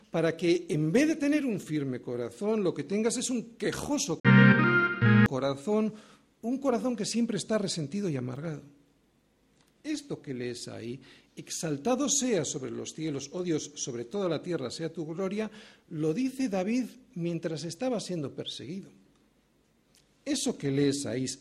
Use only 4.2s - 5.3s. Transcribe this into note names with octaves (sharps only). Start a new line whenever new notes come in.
C3 G3 A#3 A#4
A#4
G4
D#4
F4
A#2 G#3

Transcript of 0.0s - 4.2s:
para que en vez de tener un firme corazón, lo que tengas es un quejoso